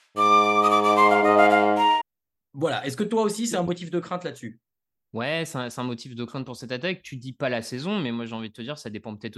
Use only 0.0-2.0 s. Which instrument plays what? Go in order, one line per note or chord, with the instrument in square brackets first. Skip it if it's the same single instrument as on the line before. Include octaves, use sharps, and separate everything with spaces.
[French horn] G#2 [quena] D6
[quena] D#6
D6
D6
C6
F5
[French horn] G#2 [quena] D#5
[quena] F5
F5
A#5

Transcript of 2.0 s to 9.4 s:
Voilà. Est-ce que toi aussi, c'est un motif de crainte là-dessus? Ouais, c'est un, motif de crainte pour cette attaque. Tu dis pas la saison, mais moi j'ai envie de te dire, ça dépend peut-être